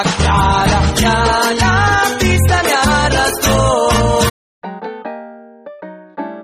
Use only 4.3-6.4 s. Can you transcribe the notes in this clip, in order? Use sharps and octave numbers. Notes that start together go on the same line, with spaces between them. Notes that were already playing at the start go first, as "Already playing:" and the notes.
F#3 G#3 G5 A#5
A3 B3 C4 A4 G5
A#3 G4 D#5 G#5
D5
F#3 D#4 D#5
G3 A3 C#4 D4 E4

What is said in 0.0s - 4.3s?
cara y a la pista me arrastró.